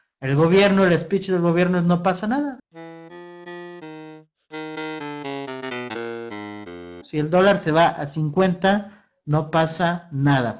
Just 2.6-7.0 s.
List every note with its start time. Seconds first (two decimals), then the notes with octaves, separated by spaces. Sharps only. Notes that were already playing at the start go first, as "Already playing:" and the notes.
2.74 E3
3.10 F3
3.46 F3
3.81 D#3
4.53 D#3
4.76 D#3
5.00 D3
5.24 C#3
5.47 C3
5.62 C3
5.70 B2
5.90 A2
5.95 A#2
6.30 G#2
6.66 F2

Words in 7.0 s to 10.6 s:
Si el dólar se va a 50, no pasa nada.